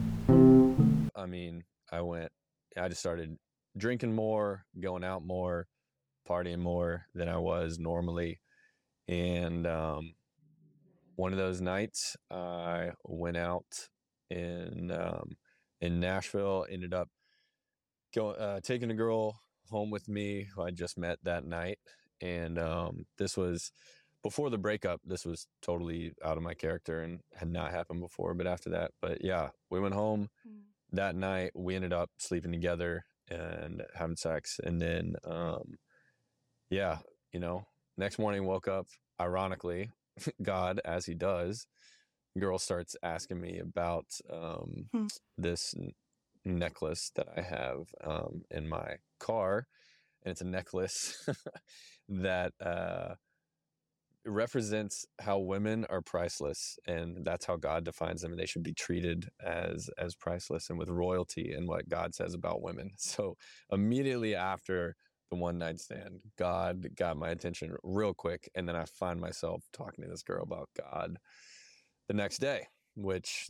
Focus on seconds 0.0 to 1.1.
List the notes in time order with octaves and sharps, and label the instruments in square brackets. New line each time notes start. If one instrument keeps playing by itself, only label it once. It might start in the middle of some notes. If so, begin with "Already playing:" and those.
Already playing: [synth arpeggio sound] G#2 E3 A3
[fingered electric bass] C3 [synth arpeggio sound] E3 C4 E4 C5
[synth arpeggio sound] C3 D#3 A3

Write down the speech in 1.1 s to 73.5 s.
I mean, I went I just started drinking more, going out more, partying more than I was normally. And um, one of those nights, I went out in um, in Nashville. Ended up going uh, taking a girl home with me who I just met that night, and um, this was before the breakup. This was totally out of my character and had not happened before. But after that, but yeah, we went home Mm. that night. We ended up sleeping together and having sex, and then um, yeah, you know, next morning woke up, ironically, God, as he does, girl starts asking me about um, Hmm. this n- necklace that I have um, in my car. And it's a necklace that uh, represents how women are priceless. And that's how God defines them. And they should be treated as, as priceless and with royalty and what God says about women. So immediately after the one night stand. God got my attention real quick. And then I find myself talking to this girl about God the next day, which